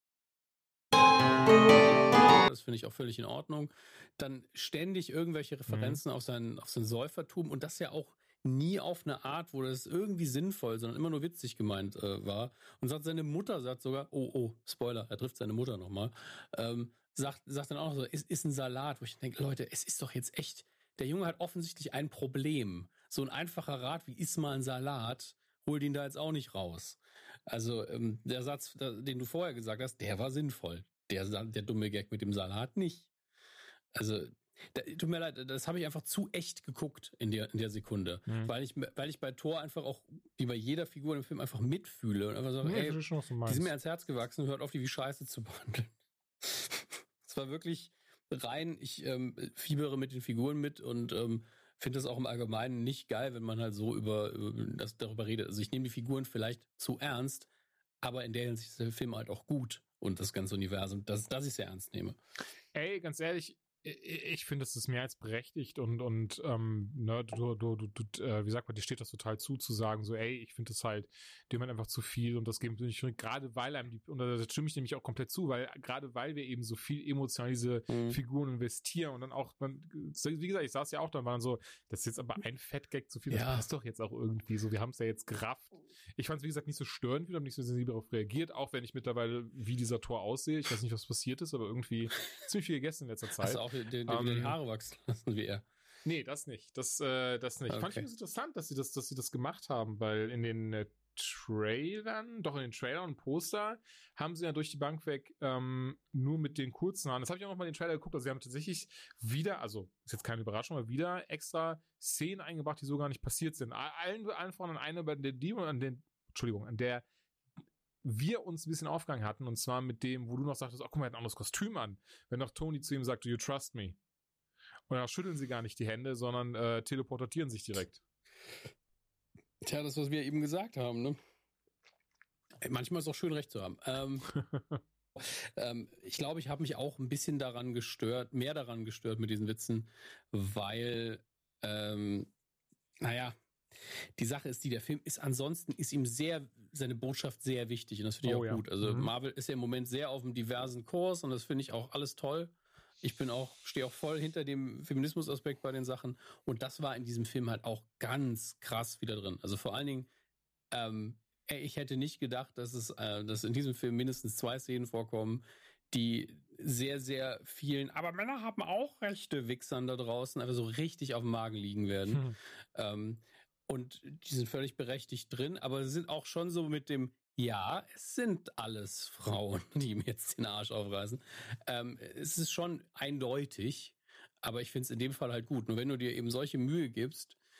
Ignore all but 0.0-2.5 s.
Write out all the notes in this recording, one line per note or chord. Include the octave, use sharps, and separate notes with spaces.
C4 G#5
C3
A3 D#5
G4 D5
B3 G#4
F#3 A#5